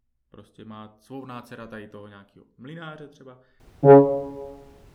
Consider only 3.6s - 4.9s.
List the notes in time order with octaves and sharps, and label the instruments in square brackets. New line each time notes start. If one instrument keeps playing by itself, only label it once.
[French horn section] C#3